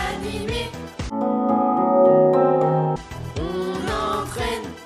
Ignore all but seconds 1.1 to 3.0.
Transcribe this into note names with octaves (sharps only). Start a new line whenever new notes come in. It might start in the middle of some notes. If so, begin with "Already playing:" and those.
Already playing: A2 C#4 A4
B3
A2 G#4
F#3
D#3
C4
D#3